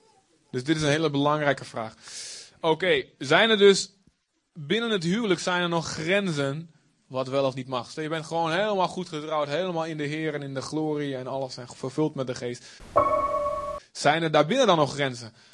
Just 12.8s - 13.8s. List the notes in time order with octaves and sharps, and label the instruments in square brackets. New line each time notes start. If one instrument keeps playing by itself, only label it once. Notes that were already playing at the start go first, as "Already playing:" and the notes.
[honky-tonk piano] D5 D#5 C#6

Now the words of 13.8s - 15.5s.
Zijn er daarbinnen dan nog grenzen?